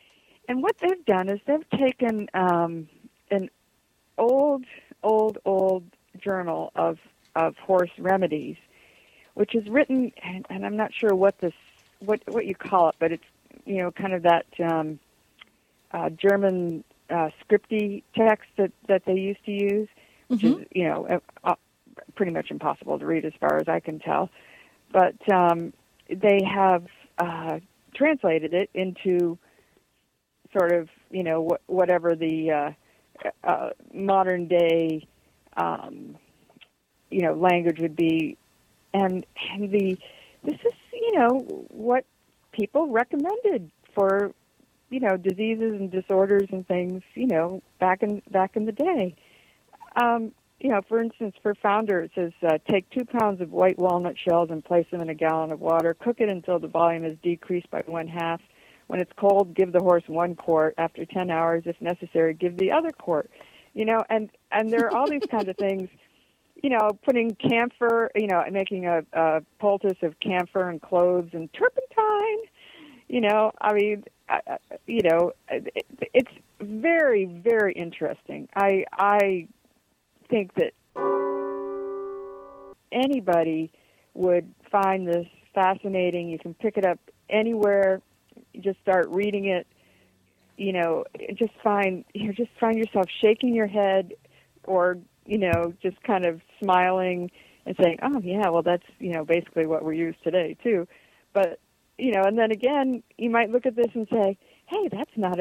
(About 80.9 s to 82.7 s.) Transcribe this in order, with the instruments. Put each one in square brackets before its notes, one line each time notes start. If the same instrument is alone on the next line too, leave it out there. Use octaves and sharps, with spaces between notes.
[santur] C#4 G4 B4 D5